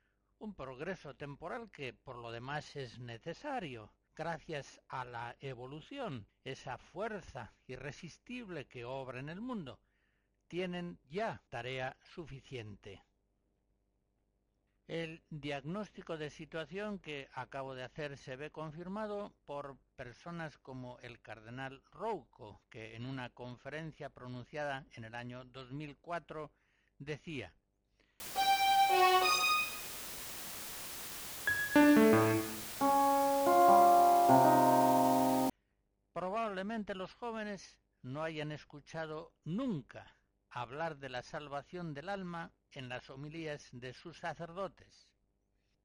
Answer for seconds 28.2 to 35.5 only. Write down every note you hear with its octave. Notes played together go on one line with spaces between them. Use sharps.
G5
F#4
D#6
G#6
D4
A3
A2
C#4
F4
G3
C3
D#4